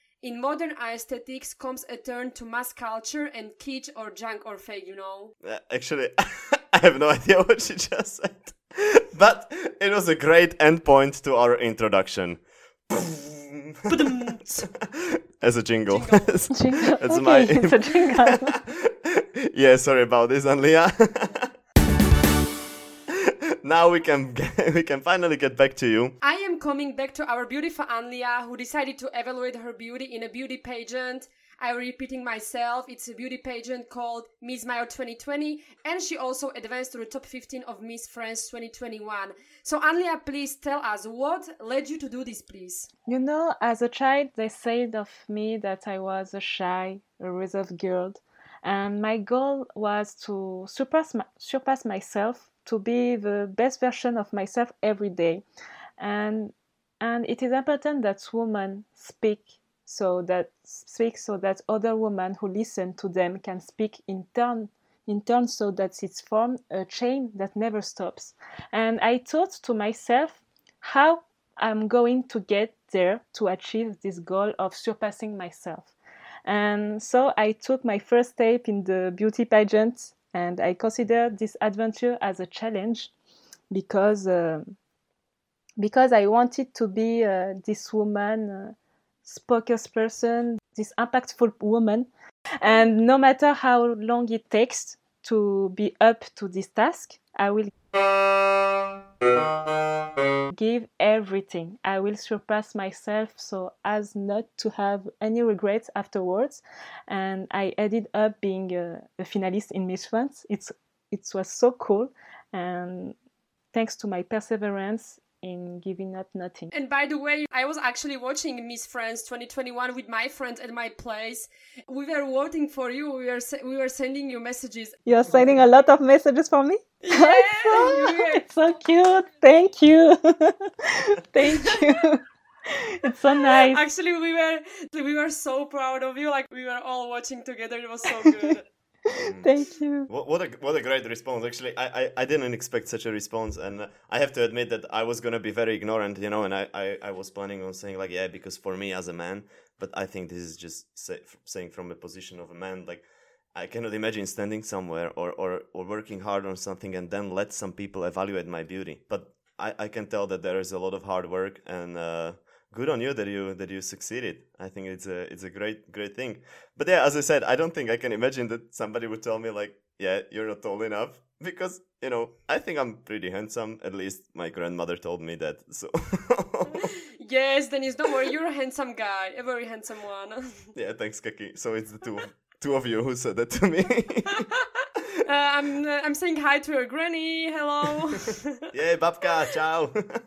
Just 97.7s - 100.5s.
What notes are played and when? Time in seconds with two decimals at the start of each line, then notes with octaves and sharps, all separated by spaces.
97.94 G3
99.21 B2
99.36 D#3
99.67 D#3
100.17 C#3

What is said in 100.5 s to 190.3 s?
give everything. I will surpass myself so as not to have any regrets afterwards. And i ended up being a, a finalist in miss france. It's it was so cool. And thanks to my perseverance in giving up nothing And by the way, I was actually watching Miss France 2021 with my friends at my place. We were voting for you. We were we were sending you messages. you're sending a lot of messages for me Yeah, it's, so, yeah. it's so cute thank you thank you it's so nice Actually, we were we were so proud of you. Like we were all watching together. It was so good. Thank you. What, what a what a great response! Actually, I, I, I didn't expect such a response, and I have to admit that I was gonna be very ignorant, you know, and I, I, I was planning on saying like yeah, because for me as a man, but I think this is just say, saying from a position of a man, like I cannot imagine standing somewhere or, or or working hard on something and then let some people evaluate my beauty. But I, I can tell that there is a lot of hard work and. Uh, good on you that you that you succeeded. I think it's a it's a great great thing. But yeah, as I said, I don't think I can imagine that somebody would tell me like, yeah, you're not tall enough because you know I think I'm pretty handsome. At least my grandmother told me that. So. yes, Dennis, don't worry. You're a handsome guy, a very handsome one. yeah, thanks, Kaki. So it's the two two of you who said that to me. Uh, I'm uh, I'm saying hi to your granny. Hello. yeah, babka, ciao.